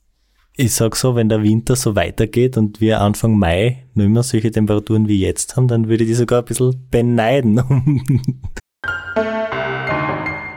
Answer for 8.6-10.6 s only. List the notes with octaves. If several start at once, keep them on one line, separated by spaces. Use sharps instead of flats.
F6 G6
A3
C2
D2 D#4 C7
G#1
C7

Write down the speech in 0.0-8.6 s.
ich sag so, wenn der Winter so weitergeht und wir Anfang Mai noch immer solche Temperaturen wie jetzt haben, dann würde ich die sogar ein bisschen beneiden um,